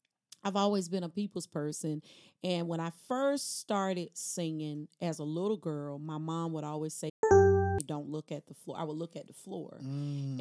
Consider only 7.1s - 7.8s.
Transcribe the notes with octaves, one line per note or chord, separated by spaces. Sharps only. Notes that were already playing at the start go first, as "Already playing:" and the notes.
A4
F#2 G4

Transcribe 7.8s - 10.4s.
Don't look at the floor. I would look at the floor. Mm.